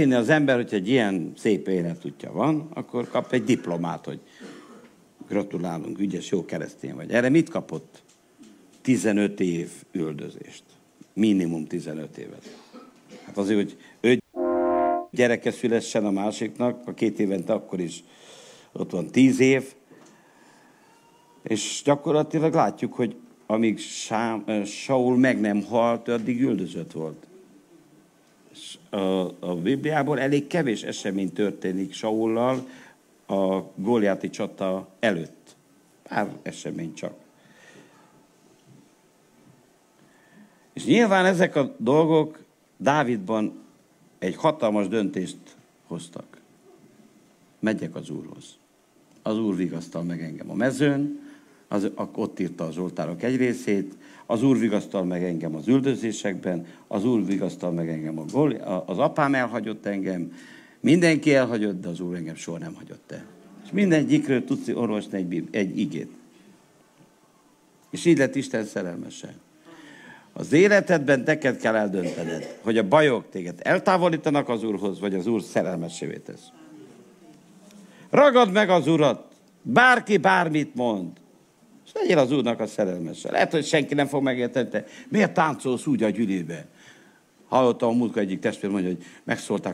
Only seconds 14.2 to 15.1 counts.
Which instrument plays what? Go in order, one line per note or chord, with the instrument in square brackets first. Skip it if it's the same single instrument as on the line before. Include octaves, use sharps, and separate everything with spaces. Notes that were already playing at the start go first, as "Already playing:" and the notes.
[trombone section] C4 D#4 F4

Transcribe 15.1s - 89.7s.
gyereke szülessen a másiknak, a két évente akkor is ott van 10 év, és gyakorlatilag látjuk, hogy amíg Saul meg nem halt, addig üldözött volt a, a Bibliából elég kevés esemény történik Saullal a Góliáti csata előtt. Pár esemény csak. És nyilván ezek a dolgok Dávidban egy hatalmas döntést hoztak. Megyek az Úrhoz. Az Úr vigasztal meg engem a mezőn, az, ott írta az oltárok egy részét, az Úr vigasztal meg engem az üldözésekben, az Úr vigasztal meg engem a gól, az apám elhagyott engem, mindenki elhagyott, de az Úr engem soha nem hagyott el. És mindegyikről tudsz orvosni egy, egy igét. És így lett Isten szerelmese. Az életedben neked kell eldöntened, hogy a bajok téged eltávolítanak az Úrhoz, vagy az Úr szerelmesévé tesz. Ragad meg az Urat, bárki bármit mond. És legyél az Úrnak a szerelmese. Lehet, hogy senki nem fog megérteni, te miért táncolsz úgy a gyűlébe? Hallottam a múltkor egyik testvér mondja, hogy megszólták,